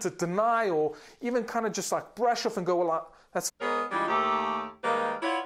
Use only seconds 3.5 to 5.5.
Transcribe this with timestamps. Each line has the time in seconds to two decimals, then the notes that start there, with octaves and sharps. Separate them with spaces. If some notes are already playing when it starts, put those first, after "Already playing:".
3.60 G#2 B3 G#4 A#4 C#5 D#5
3.91 E3 G3 G#3 D4 D#4 F4
4.08 D#2 A3 G4
4.83 D#3 G3 G#3 A#3 B4 F5
5.22 E4 F4 B4 C#5 D5 F#5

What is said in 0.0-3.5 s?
to deny, or even kind of just like brush off and go, well, that's